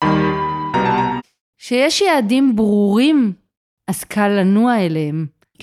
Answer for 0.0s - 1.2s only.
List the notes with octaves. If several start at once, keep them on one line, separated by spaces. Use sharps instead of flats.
D#2 D#3 G3 B5
C2 B2 G3 B3 A#5
A5
A#5